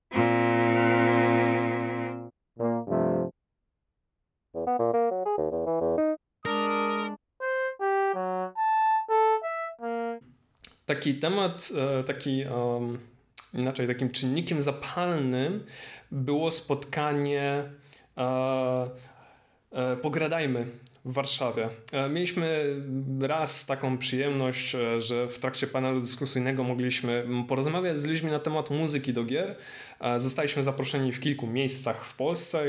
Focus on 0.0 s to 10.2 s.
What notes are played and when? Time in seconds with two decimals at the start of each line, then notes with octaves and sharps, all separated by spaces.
0.11 A#2 C4
2.59 A#2 A#3
2.88 G2 C3 F3 A3
4.54 E2
4.67 B3
4.79 A#2
4.93 A#3
5.11 F#3
5.25 G#4
5.38 D#2
5.51 E2
5.66 E3
5.81 E2
5.97 D#4
6.45 G#3 D4 A#4 D#6
7.41 C5
7.81 G4
8.14 F#3
8.57 A5
9.10 A4
9.43 E5
9.81 A#3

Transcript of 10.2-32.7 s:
taki temat, e, taki um, inaczej, takim czynnikiem zapalnym było spotkanie e, e, Pogradajmy w Warszawie. E, mieliśmy raz taką przyjemność, e, że w trakcie panelu dyskusyjnego mogliśmy porozmawiać z ludźmi na temat muzyki do gier. E, zostaliśmy zaproszeni w kilku miejscach w Polsce.